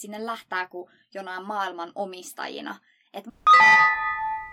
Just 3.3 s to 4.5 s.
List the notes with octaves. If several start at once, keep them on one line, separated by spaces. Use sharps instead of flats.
D#6
B6
A5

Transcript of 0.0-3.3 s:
Sinne lähtää kuin jonain maailman omistajina. Että